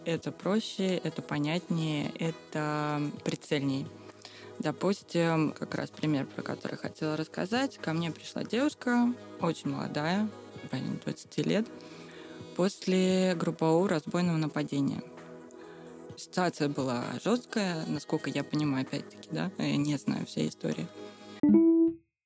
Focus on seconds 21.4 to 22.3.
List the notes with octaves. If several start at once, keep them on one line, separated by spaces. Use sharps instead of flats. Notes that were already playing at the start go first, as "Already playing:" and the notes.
D4
G#3
E4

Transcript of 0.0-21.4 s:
Это проще, это понятнее, это прицельней. Допустим, как раз пример, про который хотела рассказать. Ко мне пришла девушка, очень молодая, в районе 20 лет, после группового разбойного нападения. Ситуация была жесткая, насколько я понимаю, опять-таки, да, я не знаю всей истории.